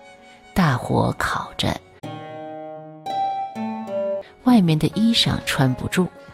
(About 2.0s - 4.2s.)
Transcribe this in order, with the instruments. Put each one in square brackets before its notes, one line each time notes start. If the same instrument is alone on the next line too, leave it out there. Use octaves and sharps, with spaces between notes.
[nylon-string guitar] D#3 D#4
E5 G5
A3
G3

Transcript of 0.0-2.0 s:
大火烤着，